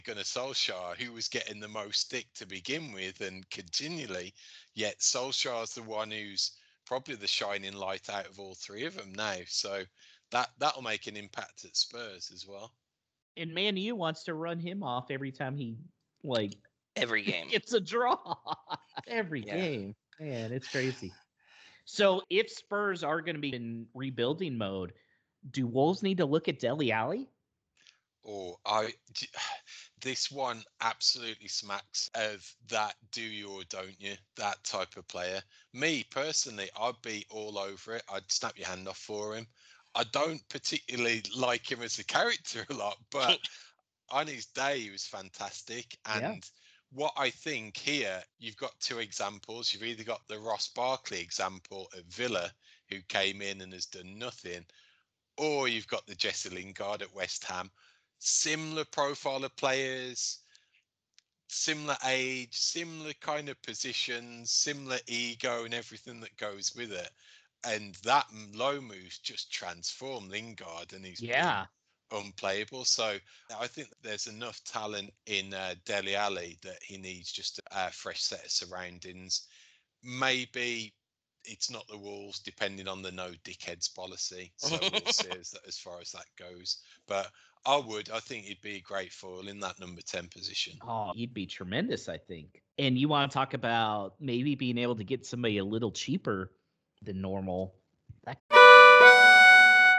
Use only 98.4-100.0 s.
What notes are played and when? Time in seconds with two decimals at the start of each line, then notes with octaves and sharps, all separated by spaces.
98.52 B4 D5
99.04 F#5